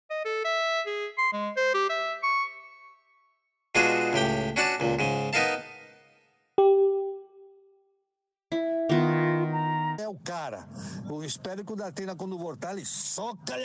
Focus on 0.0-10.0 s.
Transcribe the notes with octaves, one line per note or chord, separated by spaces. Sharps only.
D#5
A4
E5
G#4
C6
G#3
C5
G4
E5
C#6
B2 G#3 D4 F4 F#4 G#4
C#2 A2 G4 G5
C#4 D4 F#4 D5 F#5 A5
C#2 A#2
G#2 C#3
B3 D#4 A#4 F5 A5
G4
E4
D#3 B3 F4
A#5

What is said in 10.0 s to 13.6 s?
é o cara. Eu espero que o Datena, quando voltar, ele soca-lhe